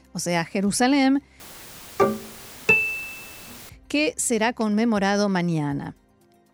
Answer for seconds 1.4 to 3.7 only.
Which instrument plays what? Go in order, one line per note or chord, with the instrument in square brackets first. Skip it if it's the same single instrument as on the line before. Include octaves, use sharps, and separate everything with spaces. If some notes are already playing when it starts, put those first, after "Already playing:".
[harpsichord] A2 G4
[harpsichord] A4 [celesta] E7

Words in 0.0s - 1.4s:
o sea, Jerusalén,